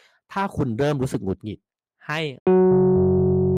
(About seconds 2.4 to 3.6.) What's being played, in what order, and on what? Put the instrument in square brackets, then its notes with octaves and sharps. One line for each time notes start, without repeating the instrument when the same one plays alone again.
[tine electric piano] F#3 F#4
C#3
F#2
C#3